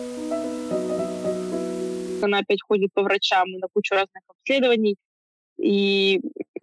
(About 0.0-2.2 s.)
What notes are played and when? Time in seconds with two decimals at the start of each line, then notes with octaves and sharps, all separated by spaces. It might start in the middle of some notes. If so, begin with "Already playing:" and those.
Already playing: B3 D#5
0.17 D#4
0.31 E5
0.44 B3
0.71 F#3 D#5
0.89 D#5
0.98 F#3 E5
1.24 F#3 D#5
1.52 B3 E4
1.78 F#4
2.06 F#4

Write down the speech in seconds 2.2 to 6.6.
она опять ходит по врачам и на кучу разных обследований. И